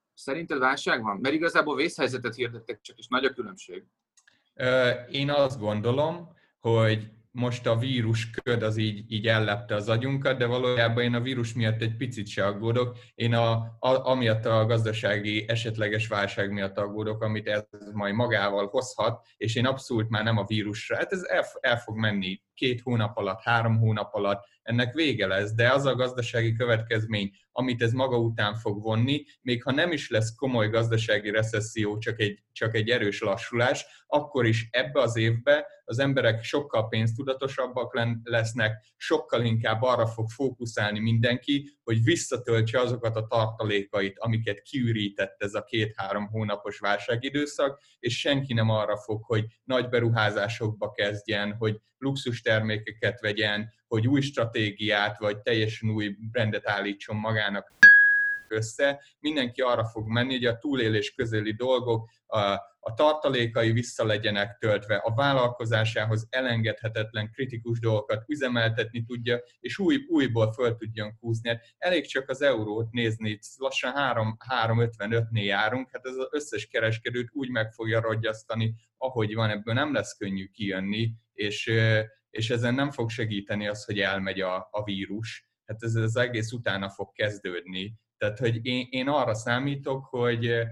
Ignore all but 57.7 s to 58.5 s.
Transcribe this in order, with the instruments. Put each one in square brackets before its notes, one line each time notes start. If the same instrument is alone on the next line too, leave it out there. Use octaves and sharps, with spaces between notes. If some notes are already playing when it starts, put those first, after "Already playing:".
[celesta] G#6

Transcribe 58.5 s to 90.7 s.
össze. Mindenki arra fog menni, hogy a túlélés közeli dolgok, a, a tartalékai vissza legyenek töltve, a vállalkozásához elengedhetetlen kritikus dolgokat üzemeltetni tudja, és új, újból föl tudjon húzni. Hát elég csak az eurót nézni, lassan 3,55-nél járunk, hát ez az összes kereskedőt úgy meg fogja rogyasztani, ahogy van, ebből nem lesz könnyű kijönni, és és ezen nem fog segíteni az, hogy elmegy a, a vírus. Hát ez az egész utána fog kezdődni. Tehát, hogy én, én arra számítok, hogy